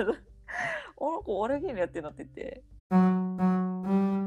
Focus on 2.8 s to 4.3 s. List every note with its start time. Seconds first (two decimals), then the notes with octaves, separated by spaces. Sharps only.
2.91 F#3
3.39 F#3
3.85 G3